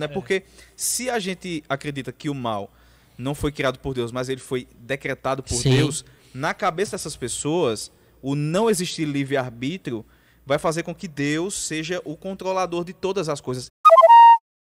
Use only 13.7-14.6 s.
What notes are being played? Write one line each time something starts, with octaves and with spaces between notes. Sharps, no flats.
D#6
E5
C6
E5
A#5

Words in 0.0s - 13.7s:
É. Porque se a gente acredita que o mal não foi criado por Deus, mas ele foi decretado por Sim. Deus, na cabeça dessas pessoas, o não existir livre-arbítrio vai fazer com que Deus seja o controlador de todas as coisas.